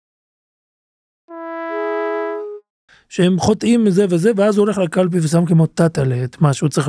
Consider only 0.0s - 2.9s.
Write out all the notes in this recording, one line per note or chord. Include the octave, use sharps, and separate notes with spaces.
E4
G#4